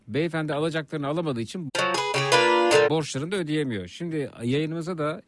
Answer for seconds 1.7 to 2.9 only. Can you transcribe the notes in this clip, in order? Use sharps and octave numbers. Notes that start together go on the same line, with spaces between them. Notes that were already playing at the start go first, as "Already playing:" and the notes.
F3 F#3
G#4 B4
C#3 G4 G#4
A#3 D4 F4 B4
A#2 D3 D#3 G3